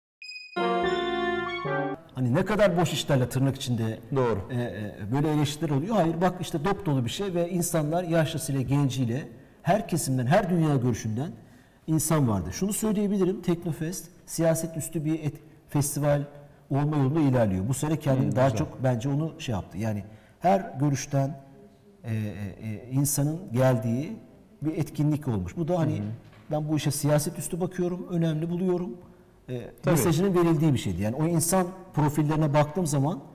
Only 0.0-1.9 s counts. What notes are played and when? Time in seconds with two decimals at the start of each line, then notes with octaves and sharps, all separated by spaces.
0.22 D#7
0.57 F#3 A#3 F4
0.82 A1 F#4 A6
1.46 C#6
1.64 D3 C#4 G4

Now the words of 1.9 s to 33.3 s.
hani ne kadar boş işlerle tırnak içinde Doğru. e, e, böyle eleştiriler oluyor. Hayır bak işte dop dolu bir şey ve insanlar yaşlısıyla genciyle her kesimden, her dünya görüşünden insan vardı. Şunu söyleyebilirim. Teknofest siyaset üstü bir et, festival olma yolunda ilerliyor. Bu sene kendini daha çok bence onu şey yaptı. Yani her görüşten e, e, e, insanın geldiği bir etkinlik olmuş. Bu da hani ben bu işe siyaset üstü bakıyorum, önemli buluyorum. E, mesajının verildiği bir şeydi. Yani o insan profillerine baktığım zaman